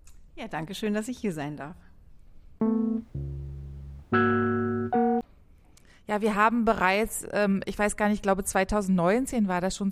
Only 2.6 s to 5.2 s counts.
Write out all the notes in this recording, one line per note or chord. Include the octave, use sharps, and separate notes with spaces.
A3 B3
C#2
G#2 A#3 F#4 E6 F#6 G#6
A#3 A#4 F#5